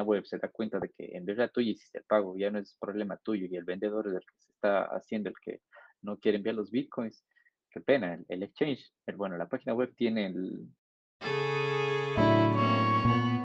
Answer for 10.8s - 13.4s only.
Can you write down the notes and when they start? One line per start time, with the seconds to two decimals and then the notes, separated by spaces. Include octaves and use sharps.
11.22 C#3 G#4 A4
12.17 A2 F#3 D4 E4
12.55 A#3 C4 C#4 C#5
13.05 A#2 B3